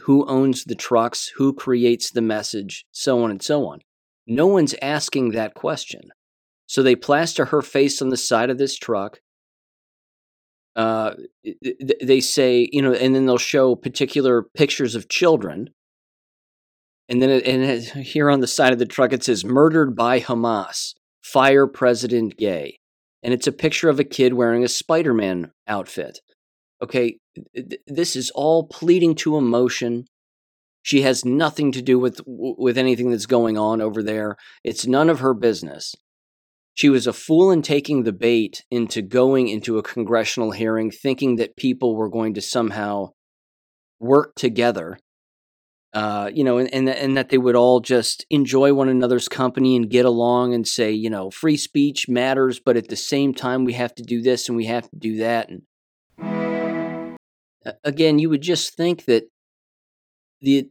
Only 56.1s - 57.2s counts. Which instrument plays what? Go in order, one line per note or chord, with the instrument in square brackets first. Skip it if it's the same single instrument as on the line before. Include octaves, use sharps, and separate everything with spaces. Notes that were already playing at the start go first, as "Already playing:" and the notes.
[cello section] E3 G#3 B3 E4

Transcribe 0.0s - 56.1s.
who owns the trucks, who creates the message, so on and so on. No one's asking that question. So they plaster her face on the side of this truck uh, they say, you know, and then they'll show particular pictures of children. And then it, and it, here on the side of the truck, it says murdered by Hamas, fire President Gay. And it's a picture of a kid wearing a Spider Man outfit. Okay, this is all pleading to emotion. She has nothing to do with with anything that's going on over there. It's none of her business. She was a fool in taking the bait into going into a congressional hearing, thinking that people were going to somehow work together, uh, you know, and, and, and that they would all just enjoy one another's company and get along and say, you know, free speech matters, but at the same time, we have to do this and we have to do that. And